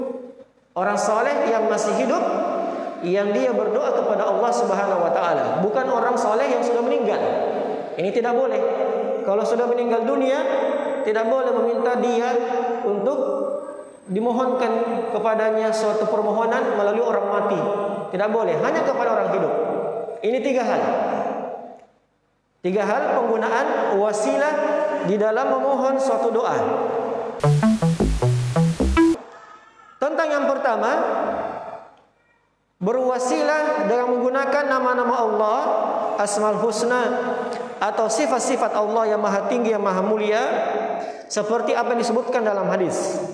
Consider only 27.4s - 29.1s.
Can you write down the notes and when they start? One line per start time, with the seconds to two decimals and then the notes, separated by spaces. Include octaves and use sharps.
27.44 D3
27.63 A3
27.82 E3
28.00 G#1
28.22 B2
28.56 E3
28.80 C2
28.97 E4